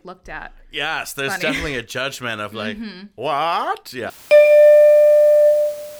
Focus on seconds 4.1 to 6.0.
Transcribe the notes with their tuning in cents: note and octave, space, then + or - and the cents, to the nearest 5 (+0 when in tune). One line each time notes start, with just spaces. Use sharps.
D5 +25